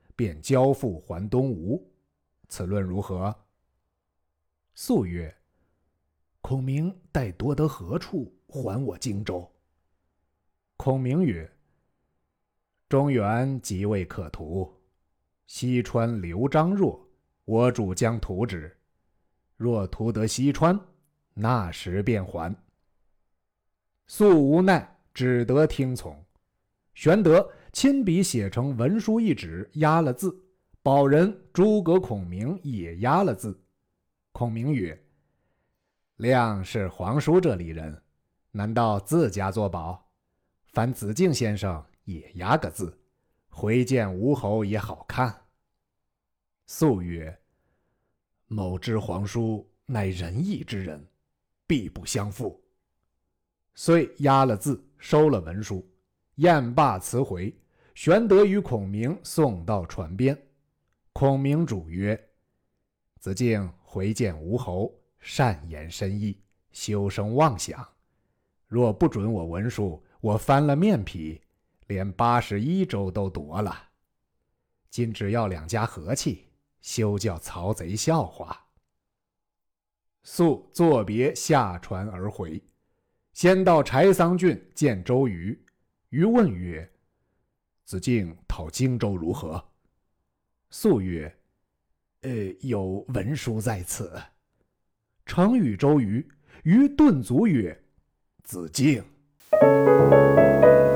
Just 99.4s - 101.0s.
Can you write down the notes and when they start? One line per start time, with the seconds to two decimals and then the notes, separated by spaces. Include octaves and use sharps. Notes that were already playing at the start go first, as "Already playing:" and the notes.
99.53 D#5
99.61 C#3 A4 C#5
99.86 G#4 B4
99.99 C#2
100.11 A4 C#5
100.37 C#2 C#5 E5
100.62 B4 D#5